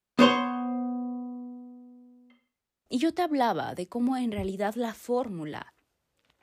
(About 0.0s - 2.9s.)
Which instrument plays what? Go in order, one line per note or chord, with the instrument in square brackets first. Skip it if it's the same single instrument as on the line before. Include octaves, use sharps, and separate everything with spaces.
[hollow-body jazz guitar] B3 C5 C#5 C6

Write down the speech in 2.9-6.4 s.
Y yo te hablaba de cómo en realidad la fórmula